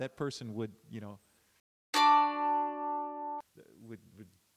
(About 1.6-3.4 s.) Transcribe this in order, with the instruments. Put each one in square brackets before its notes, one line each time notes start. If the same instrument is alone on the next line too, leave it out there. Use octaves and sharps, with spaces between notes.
[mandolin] D4 F#4 D5 D6